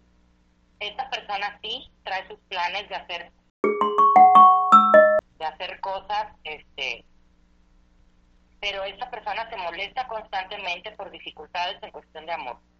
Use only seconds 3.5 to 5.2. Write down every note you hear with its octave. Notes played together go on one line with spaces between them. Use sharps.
G#4
C6
C#6
F#5
C#6
E6
D#5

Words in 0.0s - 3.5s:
Esta persona sí trae sus planes de hacer,